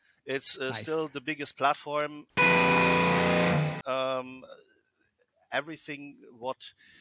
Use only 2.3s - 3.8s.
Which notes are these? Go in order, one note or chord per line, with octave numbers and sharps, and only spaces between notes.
F2 B4